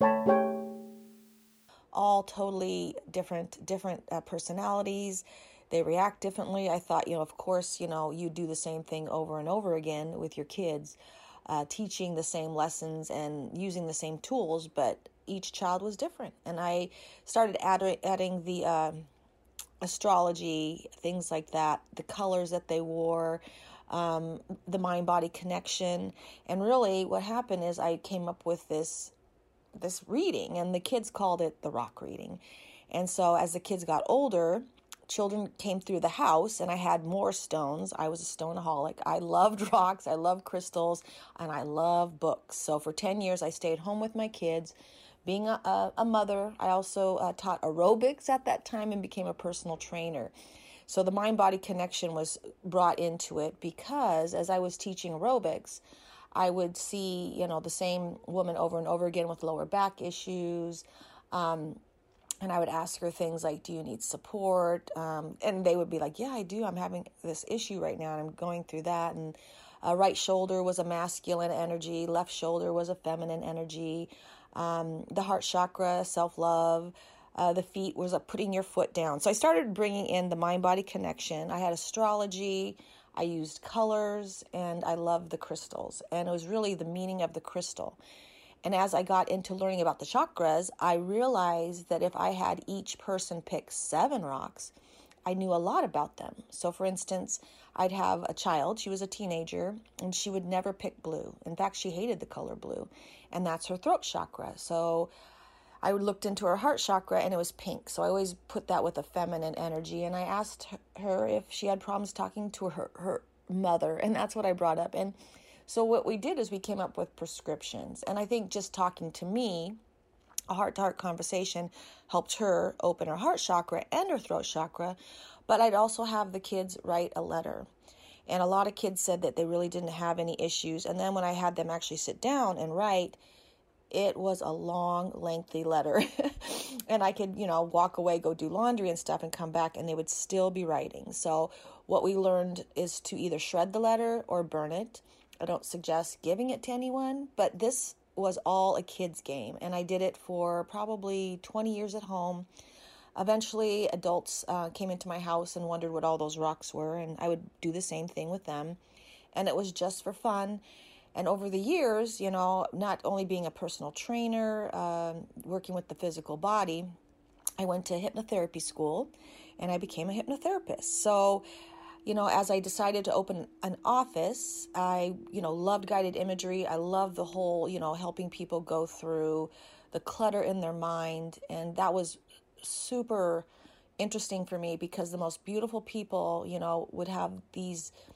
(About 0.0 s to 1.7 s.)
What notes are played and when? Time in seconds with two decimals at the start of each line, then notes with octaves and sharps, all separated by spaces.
0.01 A3 C#5 G5 A5 B5
0.26 A3 G4 G#4 C#5 G5